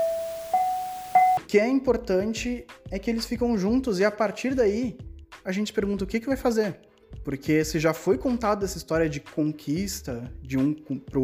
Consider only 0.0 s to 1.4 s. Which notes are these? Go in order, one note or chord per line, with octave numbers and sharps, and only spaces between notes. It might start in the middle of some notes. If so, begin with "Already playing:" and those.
Already playing: E5
F#5
F#5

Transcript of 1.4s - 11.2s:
que é importante é que eles ficam juntos e a partir daí a gente pergunta o que, que vai fazer. Porque se já foi contada essa história de conquista de um pro